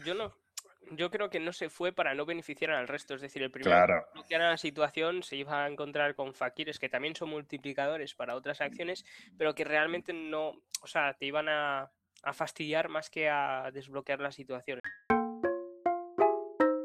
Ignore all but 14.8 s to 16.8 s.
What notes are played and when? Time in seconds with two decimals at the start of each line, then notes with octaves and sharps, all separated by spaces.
14.84 G#6 A#6
15.10 A#3 A4 G5 C6 G6 C#7
15.44 F4 C#5
15.86 F4 F5
16.18 F4 G4 G#4 E5 G#5
16.60 D#4 C5 E6 A#6